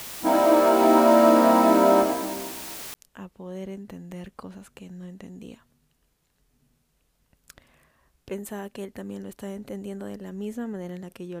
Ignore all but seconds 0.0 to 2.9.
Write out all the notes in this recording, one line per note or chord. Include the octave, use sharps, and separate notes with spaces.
G3 A#3 C4 D#4 E4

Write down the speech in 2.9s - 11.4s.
a poder entender cosas que no entendía. Pensaba que él también lo estaba entendiendo de la misma manera en la que yo